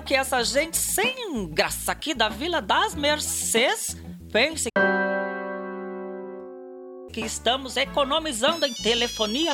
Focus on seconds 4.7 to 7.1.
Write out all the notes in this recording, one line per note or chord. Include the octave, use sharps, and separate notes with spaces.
G3 C4 F#4 G6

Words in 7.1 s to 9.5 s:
que estamos economizando em telefonia